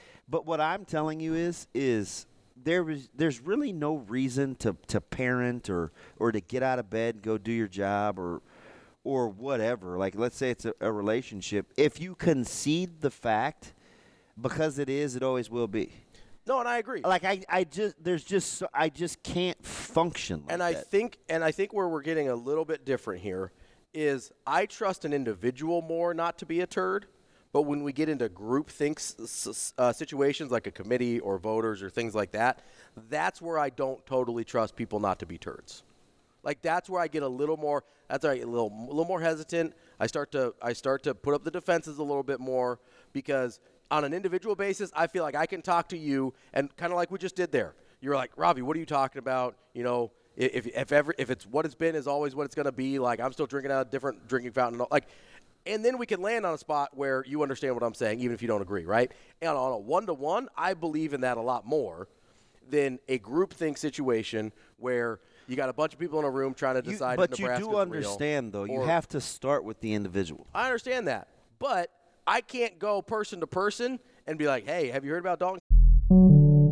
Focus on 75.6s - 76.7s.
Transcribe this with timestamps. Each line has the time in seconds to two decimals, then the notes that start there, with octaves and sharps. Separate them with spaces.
75.70 E1
76.10 F#3
76.29 D3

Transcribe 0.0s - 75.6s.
but what I'm telling you is, is there was there's really no reason to, to parent or or to get out of bed, go do your job, or or whatever. Like, let's say it's a, a relationship. If you concede the fact, because it is, it always will be. No, and I agree. Like I, I just there's just so, I just can't function. Like and I that. think and I think where we're getting a little bit different here is I trust an individual more not to be a turd, but when we get into group thinks uh, situations like a committee or voters or things like that, that's where I don't totally trust people not to be turds. Like that's where I get a little more. That's where I get a little, a little more hesitant. I start to, I start to put up the defenses a little bit more because on an individual basis, I feel like I can talk to you and kind of like we just did there. You're like, Ravi, what are you talking about? You know, if if ever if it's what it's been is always what it's going to be. Like I'm still drinking out a different drinking fountain. Like, and then we can land on a spot where you understand what I'm saying, even if you don't agree, right? And on a one to one, I believe in that a lot more than a group think situation where you got a bunch of people in a room trying to decide. You- but you do understand, though, you have to start with the individual. I understand that, but I can't go person to person and be like, "Hey, have you heard about Dalton